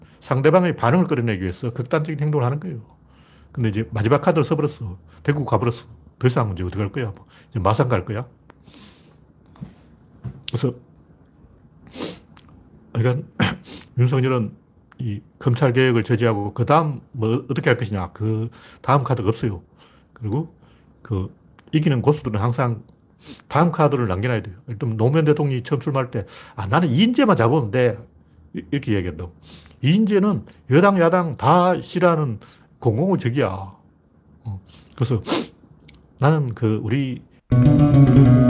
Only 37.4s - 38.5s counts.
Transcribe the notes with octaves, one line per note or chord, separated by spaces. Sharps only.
B2
D3
D3
C#3
B2
C#3
B2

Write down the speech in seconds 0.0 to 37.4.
상대방의 반응을 끌어내기 위해서 극단적인 행동을 하는 거예요. 근데 이제 마지막 카드를 써버렸어. 대구 가버렸어. 더 이상 이제 어떻게 할 거야? 뭐 이제 마산 갈 거야? 그래서 그러니까 윤석열은 이 검찰 개혁을 저지하고 그 다음 뭐 어떻게 할 것이냐 그 다음 카드가 없어요. 그리고 그 이기는 고수들은 항상 다음 카드를 남겨놔야 돼요. 일단 노무현 대통령이 처음 출마할 때, 아, 나는 이인재만 잡으면 돼. 이렇게 얘기한다고. 이인재는 여당, 야당 다 싫어하는 공공의 적이야. 어. 그래서 나는 그 우리